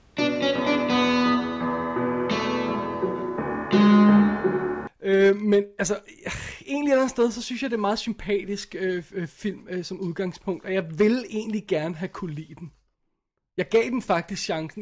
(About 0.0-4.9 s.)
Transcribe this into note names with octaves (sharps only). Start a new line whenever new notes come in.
B2 D4
C#4
E2
D4
E2 B3
E2
E2
B2
E2 A3
E2
F#3
D2
F#3 G#3
D2
F#3